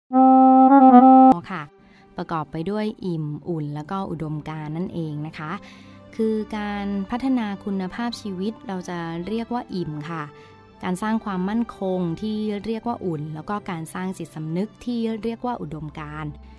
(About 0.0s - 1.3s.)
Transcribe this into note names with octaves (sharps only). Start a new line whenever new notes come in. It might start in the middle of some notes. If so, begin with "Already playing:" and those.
C4
C#4
C4
B3
C4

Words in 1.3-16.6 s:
ค่ะประกอบไปด้วยอิ่มอุ่น แล้วก็อุดมการนั่นเองนะคะคือการพัฒนาคุณภาพชีวิตเราจะเรียกว่าอิ่มค่ะการสร้างความมั่นคงที่เรียกว่าอุ่น แล้วก็การสร้างจิตสำนึกที่เรียกว่าอุดมการ